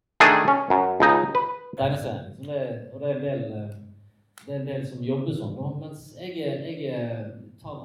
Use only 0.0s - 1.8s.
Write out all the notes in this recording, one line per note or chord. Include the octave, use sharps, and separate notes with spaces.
D#3 A3 D4 G#4
C#4
F#2
C#2 D#4
B4